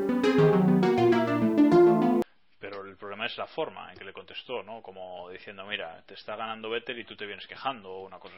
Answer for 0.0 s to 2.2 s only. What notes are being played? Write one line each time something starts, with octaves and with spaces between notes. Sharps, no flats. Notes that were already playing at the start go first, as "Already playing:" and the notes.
Already playing: G3 C#4
B3
C4 G#4
D#3 G4
F#3
B3
A#3 F#4
A#2 F4
A#3 E4
D4
A3
D4
E3 F4
A3
B3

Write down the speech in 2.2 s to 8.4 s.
pero el problema es la forma en que le contestó, ¿no? Como diciendo, mira, te está ganando Vettel y tú te vienes quejando o una cosa